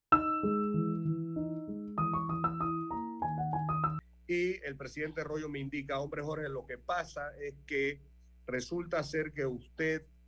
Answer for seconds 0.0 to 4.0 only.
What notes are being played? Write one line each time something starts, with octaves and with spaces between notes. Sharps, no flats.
D#4 E6
G#3
E3
E3
D#4
G#3
E3 D#6
C#6
E3 D#6
E6
E4 D#6
A#3 A#5
D#3 G#5
F#5
D#3 G#5
D#6
E6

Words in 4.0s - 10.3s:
Y el presidente Rollo me indica, hombre Jorge, lo que pasa es que resulta ser que usted